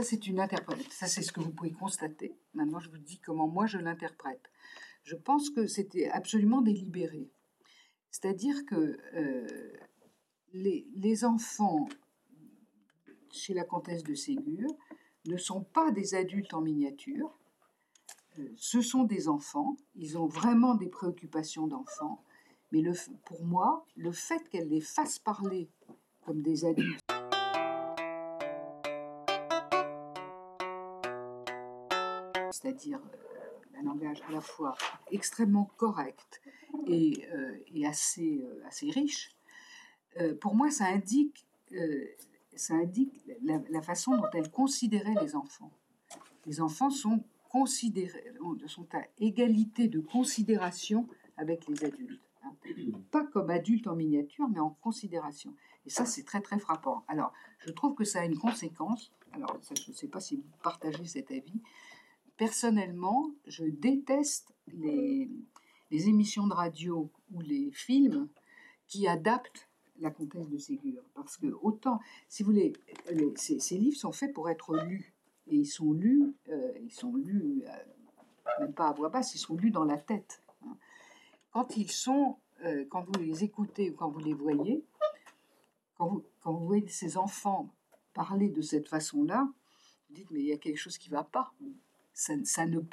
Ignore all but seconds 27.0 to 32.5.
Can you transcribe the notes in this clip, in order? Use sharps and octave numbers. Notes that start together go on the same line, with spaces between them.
B2 A4
G4
E3
E3
D3
D3
D3 G4
E4
D3 F#4
F#3
F#3
B2
B2
F#3 A4
F#3